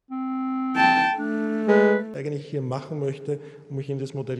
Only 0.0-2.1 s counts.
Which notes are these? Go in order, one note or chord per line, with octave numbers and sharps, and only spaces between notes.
C4
G5 A5
A3 D4
G#3 B4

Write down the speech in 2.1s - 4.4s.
eigentlich hier machen möchte, und ich Ihnen das Modell